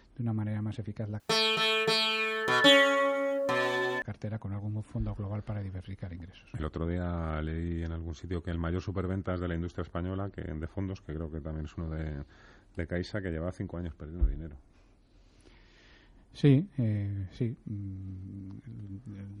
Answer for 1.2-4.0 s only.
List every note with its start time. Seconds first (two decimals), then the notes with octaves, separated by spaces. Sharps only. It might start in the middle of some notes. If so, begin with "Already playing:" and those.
1.29 A3
1.57 A3
1.87 A3
2.48 B2
2.64 C#4
3.49 B2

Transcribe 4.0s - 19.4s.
cartera con algún fondo global para diversificar ingresos. El otro día leí en algún sitio que el mayor superventas de la industria española, que de fondos, que creo que también es uno de, de Caixa, que lleva cinco años perdiendo dinero. Sí, eh, sí. Mm,